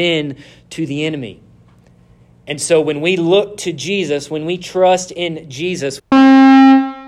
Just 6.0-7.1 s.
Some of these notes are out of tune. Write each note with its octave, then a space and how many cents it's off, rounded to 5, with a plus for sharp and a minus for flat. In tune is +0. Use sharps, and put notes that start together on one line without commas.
C4 +40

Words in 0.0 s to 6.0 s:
in to the enemy. And so when we look to Jesus, when we trust in Jesus,